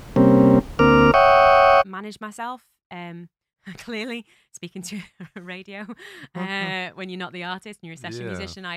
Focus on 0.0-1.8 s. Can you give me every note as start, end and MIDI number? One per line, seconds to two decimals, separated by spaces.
0.16 0.59 48
0.16 0.59 55
0.16 0.59 58
0.16 0.59 60
0.16 0.59 61
0.79 1.11 38
0.79 1.11 58
0.79 1.11 60
0.79 1.11 70
0.79 1.11 86
0.79 1.11 89
1.14 1.82 73
1.14 1.82 76
1.14 1.82 78
1.14 1.82 79
1.14 1.82 85
1.14 1.82 87